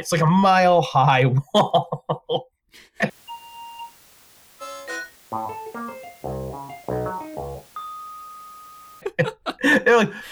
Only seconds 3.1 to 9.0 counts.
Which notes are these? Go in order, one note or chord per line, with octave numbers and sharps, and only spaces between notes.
A#5
C#4 F4 E6
E3 G#3 C4 F#4 F#6 A#6
A2
A4
A#3
C5
F5
C2
C#3
F5
B1
F#3
D#4
C#2
D#6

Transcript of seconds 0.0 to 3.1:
It's like a mile high wall."